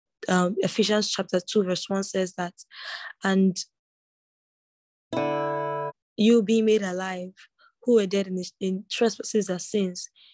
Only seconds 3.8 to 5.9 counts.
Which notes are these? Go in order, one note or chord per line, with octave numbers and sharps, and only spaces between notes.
D3 E4